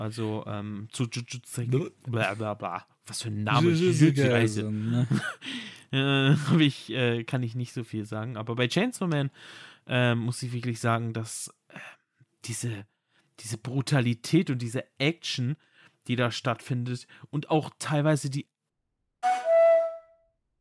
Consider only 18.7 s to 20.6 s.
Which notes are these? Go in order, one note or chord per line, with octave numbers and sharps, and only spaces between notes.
F#5
E5